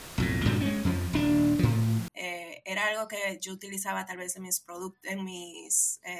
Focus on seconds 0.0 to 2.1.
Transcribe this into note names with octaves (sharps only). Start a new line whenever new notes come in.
B1 F2 A2
G2 A#2 D3 F#3
G#3 C#4
F2 F3
D#1 D4
A2 F3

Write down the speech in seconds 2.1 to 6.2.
era algo que yo utilizaba tal vez en mis, en mis